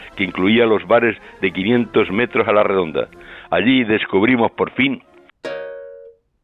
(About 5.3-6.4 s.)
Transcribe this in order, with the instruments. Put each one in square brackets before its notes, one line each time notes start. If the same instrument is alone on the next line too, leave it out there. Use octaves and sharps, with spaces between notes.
[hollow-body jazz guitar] A#4 C#5 D#5